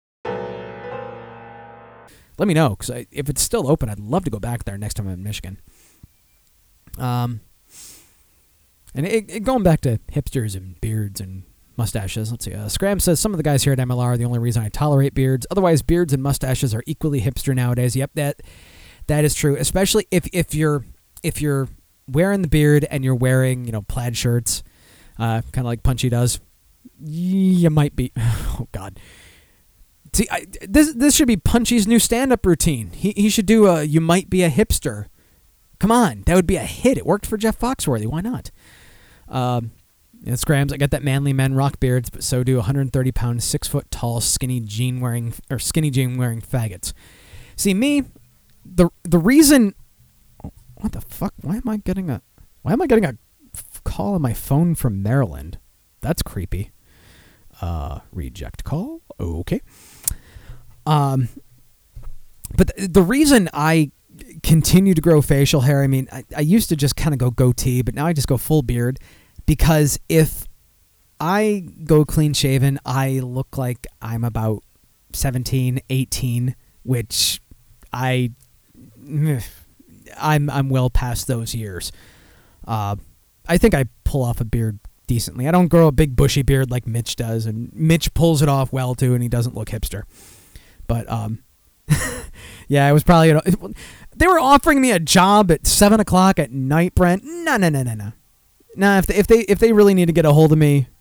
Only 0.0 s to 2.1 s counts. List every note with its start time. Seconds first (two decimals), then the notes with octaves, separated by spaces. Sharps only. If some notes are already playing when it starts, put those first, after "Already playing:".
0.25 C2 A#2 F#3 A4 B4
0.84 B4
0.90 A#2 A#4 C5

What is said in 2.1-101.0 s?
let me know because if it's still open, I'd love to go back there next time I'm in Michigan. Um, and it, it, going back to hipsters and beards and mustaches, let's see. Uh, Scram says some of the guys here at MLR are the only reason I tolerate beards. Otherwise, beards and mustaches are equally hipster nowadays. Yep, that that is true. Especially if if you're if you're wearing the beard and you're wearing you know plaid shirts, uh, kind of like Punchy does. You might be. Oh God. See, I, this this should be Punchy's new stand-up routine. He he should do a "You Might Be a Hipster." Come on, that would be a hit. It worked for Jeff Foxworthy. Why not? Um, I got that manly men rock beards, but so do 130 pound, six foot tall, skinny jean wearing or skinny jean wearing faggots. See me, the the reason. What the fuck? Why am I getting a? Why am I getting a call on my phone from Maryland? That's creepy. Uh, reject call. Okay. Um, but the, the reason I continue to grow facial hair, I mean, I, I used to just kind of go goatee, but now I just go full beard because if I go clean shaven, I look like I'm about 17, 18, which I I'm I'm well past those years. Uh, I think I pull off a beard decently. I don't grow a big bushy beard like Mitch does, and Mitch pulls it off well too, and he doesn't look hipster. But um, yeah, it was probably. You know, they were offering me a job at seven o'clock at night, Brent. No, no, no, no, no. Nah, if they, if they if they really need to get a hold of me